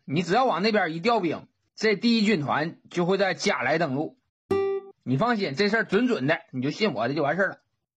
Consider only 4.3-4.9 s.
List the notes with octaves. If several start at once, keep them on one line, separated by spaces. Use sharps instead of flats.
G4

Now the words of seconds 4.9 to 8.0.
你放心，这事儿准准的，你就信我的就完事儿了。